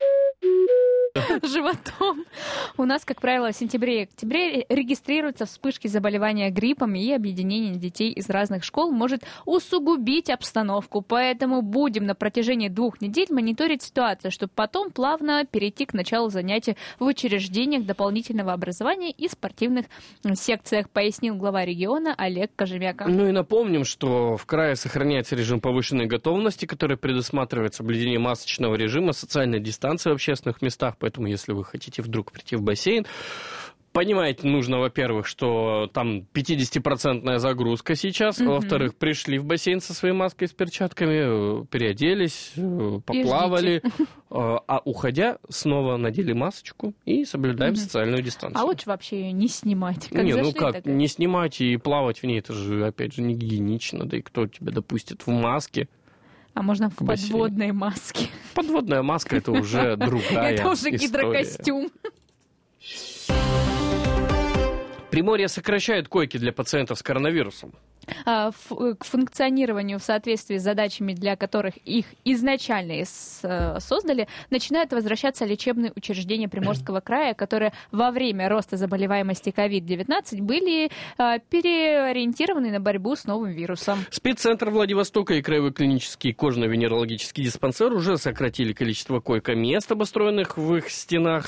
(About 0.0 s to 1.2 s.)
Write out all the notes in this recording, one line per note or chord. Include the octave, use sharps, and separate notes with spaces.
C#5
F#4
B4